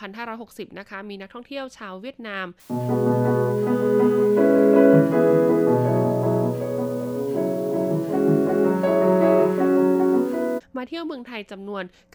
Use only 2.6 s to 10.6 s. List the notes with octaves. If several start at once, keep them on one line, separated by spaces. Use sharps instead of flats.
B2
G#3 B3 F#4
B2
G#3 B3 F#4
G#3
B3 G#4
G#3
B3 G#4
G#3
C#4 E4 B4
G#3
C#4 E4 B4
E3
B3 E4 G#4 B4
E3
B3 E4 G#4 B4
B2
F#3 E4 G#4 C#5
B2
F#3 E4 G#4 C#5
B3
G#4 C#5
B3
G#4 C#5
C#3
F#3 E4 C#5
C#3
F#3 E4 C#5
E3
G#3 C#4 F#4
E3
G#3 C#4 F#4
F#3
E4 G#4 C#5
F#3
E4 G#4 C#5
F#3
C#4 F#4
F#3
C#4 F#4
B3
E4 B4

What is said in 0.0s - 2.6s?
2560 นะคะ มีนักท่องเที่ยวชาวเวียดนาม